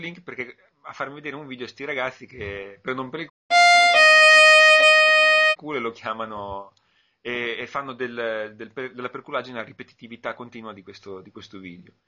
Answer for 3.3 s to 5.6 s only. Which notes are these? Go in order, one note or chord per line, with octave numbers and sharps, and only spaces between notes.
F5
D#5
D#5